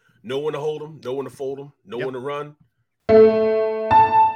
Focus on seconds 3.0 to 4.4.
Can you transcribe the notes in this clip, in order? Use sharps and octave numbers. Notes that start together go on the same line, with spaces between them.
A3
A5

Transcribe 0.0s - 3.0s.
know when to hold him, know when to fold him, know yep. when to run